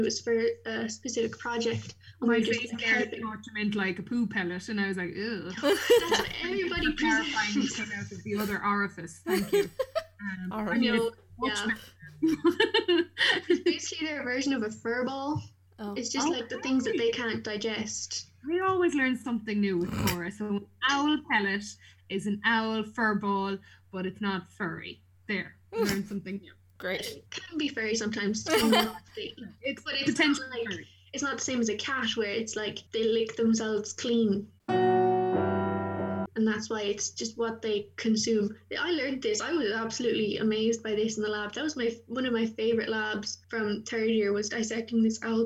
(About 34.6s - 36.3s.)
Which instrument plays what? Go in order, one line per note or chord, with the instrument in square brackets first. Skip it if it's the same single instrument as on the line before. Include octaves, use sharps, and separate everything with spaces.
[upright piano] A#2 F#3 F#4
G2 E3 G3
F#2 E3 G3